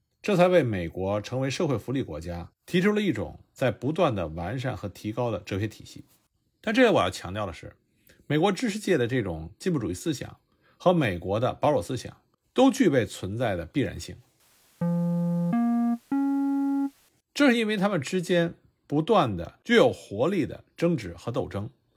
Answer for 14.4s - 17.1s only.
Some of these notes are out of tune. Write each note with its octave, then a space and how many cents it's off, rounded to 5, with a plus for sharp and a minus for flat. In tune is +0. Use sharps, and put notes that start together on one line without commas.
F3 -25
A#3 +20
C#4 +0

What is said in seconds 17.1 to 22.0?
正是因为他们之间不断的具有活力的争执和斗争，